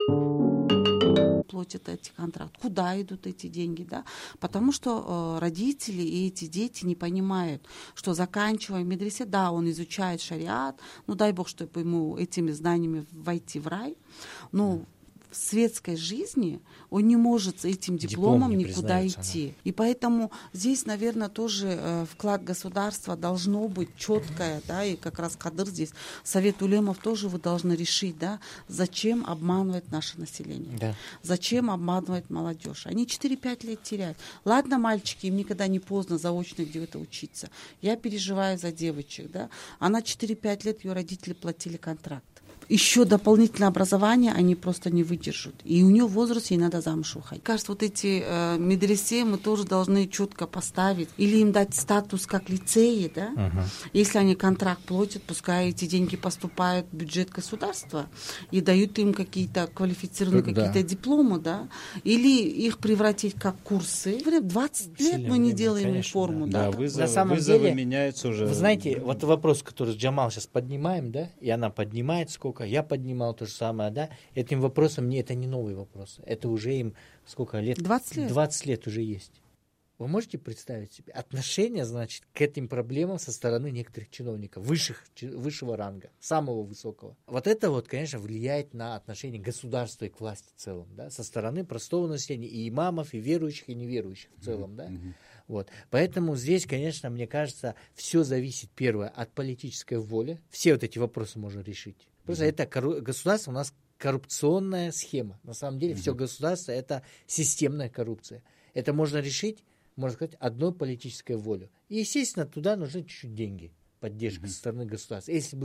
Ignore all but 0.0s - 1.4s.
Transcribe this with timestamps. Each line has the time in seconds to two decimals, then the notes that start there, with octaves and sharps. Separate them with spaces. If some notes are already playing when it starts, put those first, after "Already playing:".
Already playing: G#4
0.08 D3
0.39 F#3 A#3 C#4
0.70 G2 G#4
0.85 G#4
1.01 E3 G3 C4 A4
1.16 D5